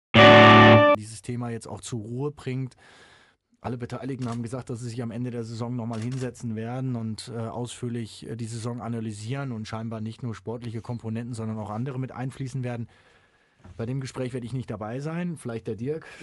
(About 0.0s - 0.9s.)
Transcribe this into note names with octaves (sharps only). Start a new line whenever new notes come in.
A2 D4 F#4 D5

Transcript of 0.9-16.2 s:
dieses Thema jetzt auch zur Ruhe bringt. Alle Beteiligten haben gesagt, dass sie sich am Ende der Saison nochmal hinsetzen werden und äh, ausführlich äh, die Saison analysieren und scheinbar nicht nur sportliche Komponenten, sondern auch andere mit einfließen werden. Bei dem Gespräch werde ich nicht dabei sein, vielleicht der Dirk